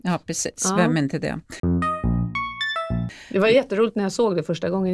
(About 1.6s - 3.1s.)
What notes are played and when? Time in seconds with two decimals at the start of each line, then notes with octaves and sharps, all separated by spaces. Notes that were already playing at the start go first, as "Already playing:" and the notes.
1.63 F2
1.82 D#5
2.04 A#1
2.35 C#6
2.61 A6
2.76 E5
2.90 A#1